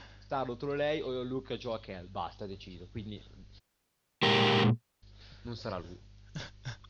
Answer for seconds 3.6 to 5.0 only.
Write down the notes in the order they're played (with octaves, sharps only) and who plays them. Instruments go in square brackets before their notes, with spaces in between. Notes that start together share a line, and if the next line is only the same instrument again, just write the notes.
[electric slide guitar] A#2 G#3 G4 A#4